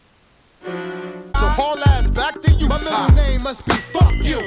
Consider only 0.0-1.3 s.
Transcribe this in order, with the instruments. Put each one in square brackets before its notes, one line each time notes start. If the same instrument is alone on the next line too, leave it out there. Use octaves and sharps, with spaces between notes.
[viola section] F3 F#3 D4 E4 F#4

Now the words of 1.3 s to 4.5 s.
So haul ass back to you. My middle name must be fuck you.